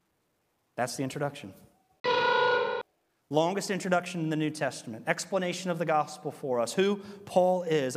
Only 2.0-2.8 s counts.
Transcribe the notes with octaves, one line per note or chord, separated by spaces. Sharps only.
A#4 B4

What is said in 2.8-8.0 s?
Longest introduction in the New Testament, explanation of the gospel for us, who Paul is,